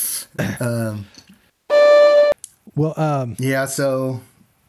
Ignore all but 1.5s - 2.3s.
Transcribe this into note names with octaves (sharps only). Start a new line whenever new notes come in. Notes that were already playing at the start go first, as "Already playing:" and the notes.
D5